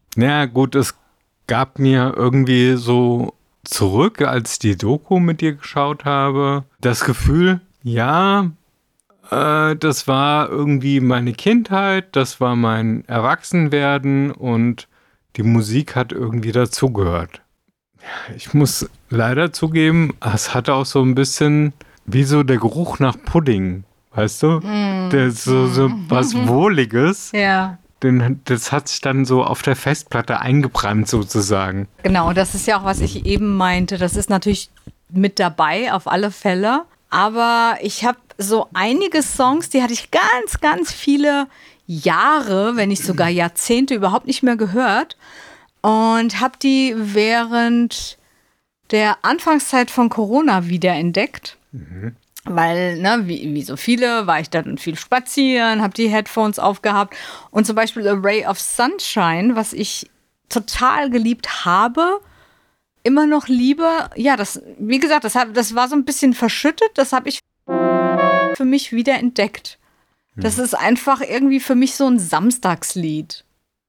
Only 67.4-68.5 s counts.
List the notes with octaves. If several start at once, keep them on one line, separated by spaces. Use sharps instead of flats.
F3 F#3 C4 E4
C#5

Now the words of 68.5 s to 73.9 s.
für mich wieder entdeckt. Das ist einfach irgendwie für mich so ein Samstagslied.